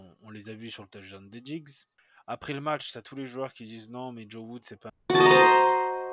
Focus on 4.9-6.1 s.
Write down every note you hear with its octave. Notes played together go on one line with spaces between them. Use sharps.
F#4
A5
D#5
A#5
C5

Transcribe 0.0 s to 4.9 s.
on, les a vus sur le touchdown des Jigs. Après le match, t'as tous les joueurs qui disent non, mais Joe Wood c'est pas